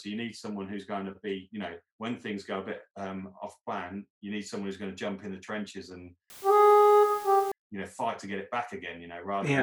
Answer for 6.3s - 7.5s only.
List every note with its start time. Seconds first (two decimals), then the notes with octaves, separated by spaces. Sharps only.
6.45 G4
6.49 G#4
7.26 G4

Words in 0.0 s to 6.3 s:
So you need someone who's going to be, you know, when things go a bit um, off plan, you need someone who's going to jump in the trenches and,